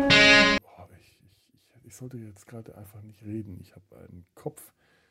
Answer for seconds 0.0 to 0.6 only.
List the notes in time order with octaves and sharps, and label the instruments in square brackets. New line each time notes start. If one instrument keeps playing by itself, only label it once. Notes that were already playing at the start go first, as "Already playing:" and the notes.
Already playing: [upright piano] C#4
[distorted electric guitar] G#3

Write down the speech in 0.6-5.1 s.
Oh, ich, ich sollte jetzt gerade einfach nicht reden. Ich habe einen Kopf,